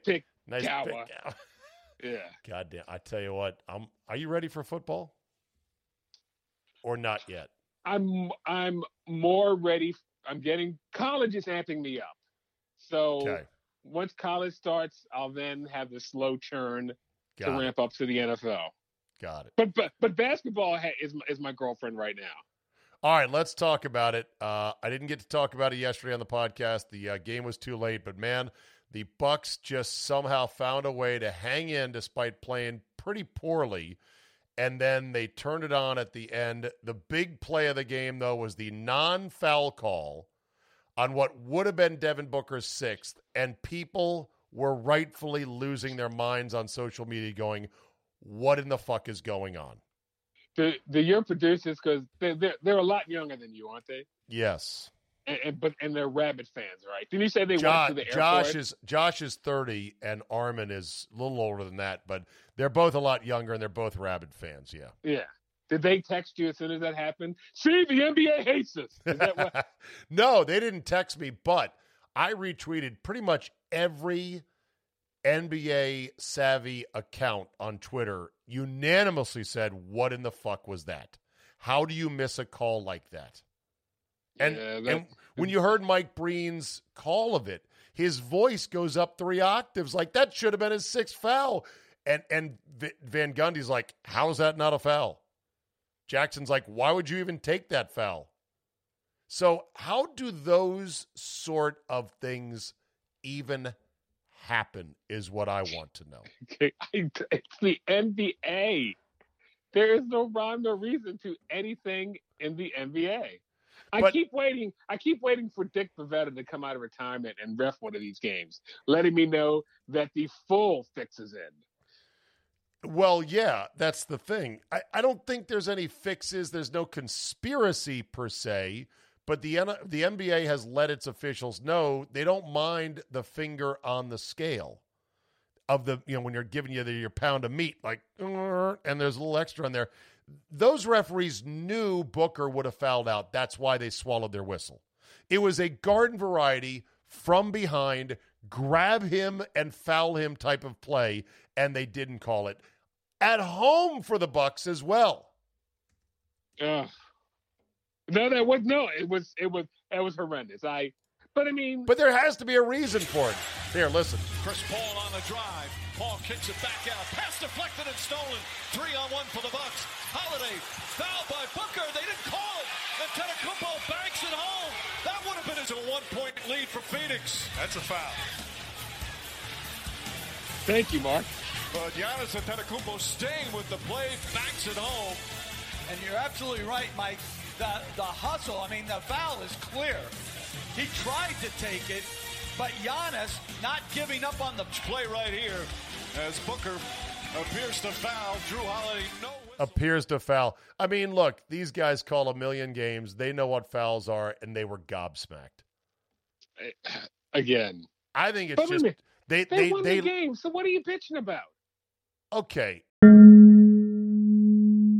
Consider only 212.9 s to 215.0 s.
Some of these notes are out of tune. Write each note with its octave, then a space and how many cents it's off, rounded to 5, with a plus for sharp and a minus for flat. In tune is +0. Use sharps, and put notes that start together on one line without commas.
G#3 +25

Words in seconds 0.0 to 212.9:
pick, Nice Cowboy. pick. Yeah. God damn! I tell you what. I'm. Are you ready for football? Or not yet? I'm I'm more ready. I'm getting college is amping me up. So Okay. once college starts, I'll then have the slow churn to it. ramp up to the NFL. Got it. But but but basketball ha- is my- is my girlfriend right now. All right, let's talk about it. Uh, I didn't get to talk about it yesterday on the podcast. The uh, game was too late, but man, the Bucks just somehow found a way to hang in despite playing pretty poorly, and then they turned it on at the end. The big play of the game, though, was the non-foul call on what would have been Devin Booker's sixth, and people were rightfully losing their minds on social media, going, "What in the fuck is going on?" The the your producers because they're, they're they're a lot younger than you, aren't they? Yes. And, and but and they're rabid fans, right? Didn't you say they Josh, went to the airport? Josh is Josh is thirty and Armin is a little older than that, but they're both a lot younger and they're both rabid fans. Yeah. yeah. Did they text you as soon as that happened? See, the NBA hates us. Is that what? no, they didn't text me, but I retweeted pretty much every NBA savvy account on Twitter unanimously said, "What in the fuck was that? How do you miss a call like that?" And, Yeah, and when you heard Mike Breen's call of it, his voice goes up three octaves, like that should have been his sixth foul. And and V- Van Gundy's like, "How is that not a foul?" Jackson's like, "Why would you even take that foul?" So, how do those sort of things even happen is what I want to know. It's the NBA. There is no rhyme or reason to anything in the NBA. I But- keep waiting. I keep waiting for Dick Bavetta to come out of retirement and ref one of these games, letting me know that the full fix is in. Well, yeah, that's the thing. I, I don't think there's any fixes. There's no conspiracy per se, but the the NBA has let its officials know they don't mind the finger on the scale of the you know when you're giving you the, your pound of meat, like and there's a little extra in there. Those referees knew Booker would have fouled out. That's why they swallowed their whistle. It was a garden variety from behind, grab him and foul him type of play, and they didn't call it at home for the Bucks as well. Ugh. No, that was no. It was it was that was horrendous. I, but I mean, But there has to be a reason for it. Here, listen. Chris Paul on the drive. Paul kicks it back out. Pass deflected and stolen. Three on one for the Bucks. Holiday fouled by Booker. They didn't call it. And Antetokounmpo banks it home. That would have been his one-point lead for Phoenix. That's a foul. thank you, Mark. But Giannis Antetokounmpo staying with the play, banks it home. And you're absolutely right, Mike. The the hustle, I mean, the foul is clear. He tried to take it, but Giannis not giving up on the play right here as Booker appears to foul. Jrue Holiday, no. Appears to foul. I mean, look, these guys call a million games. They know what fouls are, and they were gobsmacked. Eh, again, I think it's But just minute. they they, they won they the game. So what are you bitching about? okay.